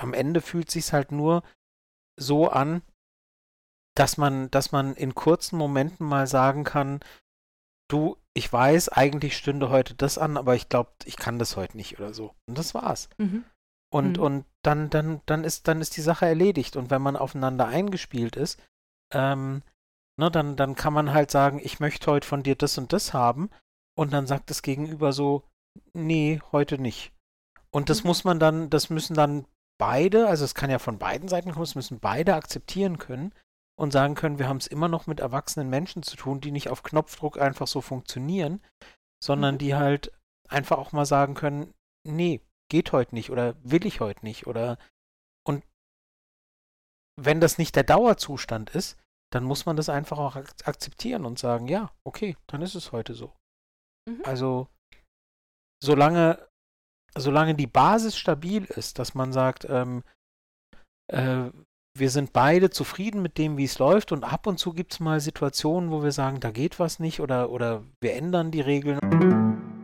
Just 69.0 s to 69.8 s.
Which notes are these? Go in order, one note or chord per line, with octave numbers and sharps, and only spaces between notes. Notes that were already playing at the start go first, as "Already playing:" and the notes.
G2
E3
F#3
A2